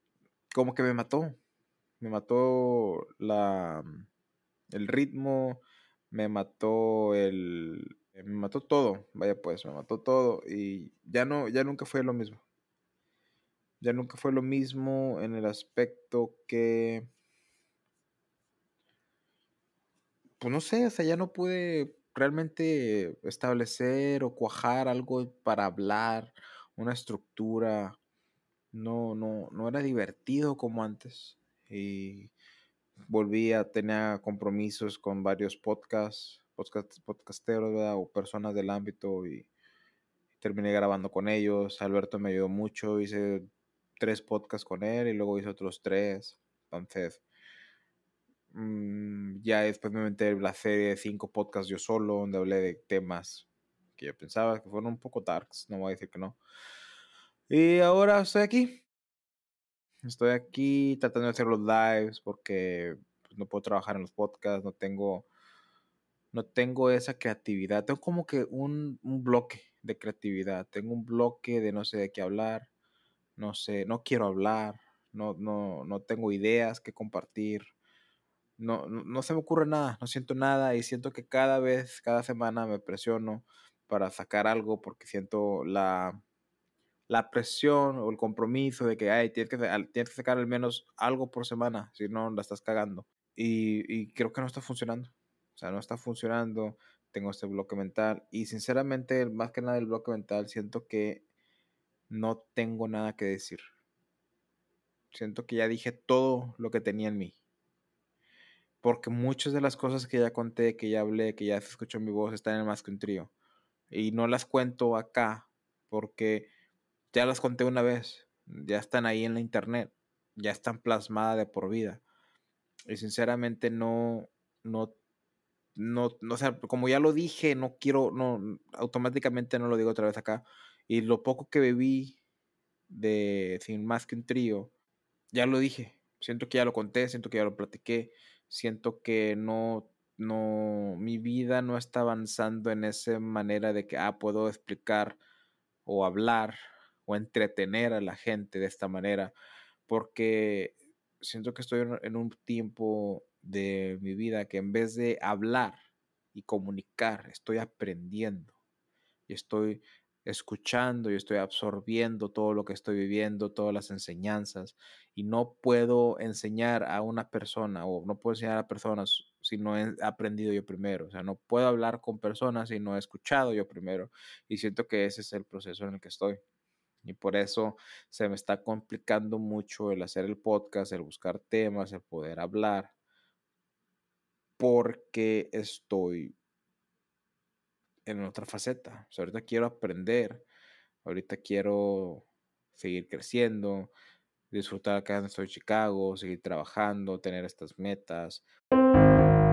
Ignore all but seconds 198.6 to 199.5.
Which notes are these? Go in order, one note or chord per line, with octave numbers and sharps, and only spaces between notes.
C4
G#1
G#1